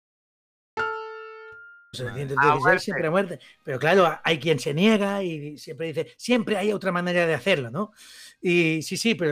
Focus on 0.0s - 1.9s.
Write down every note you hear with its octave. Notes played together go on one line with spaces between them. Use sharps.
A4 F6